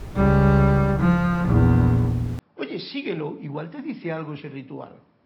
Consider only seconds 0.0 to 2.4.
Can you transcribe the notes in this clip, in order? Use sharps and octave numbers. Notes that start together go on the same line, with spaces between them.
C#2 G3
F3
A#1 E2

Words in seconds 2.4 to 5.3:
Oye, síguelo, igual te dice algo ese ritual.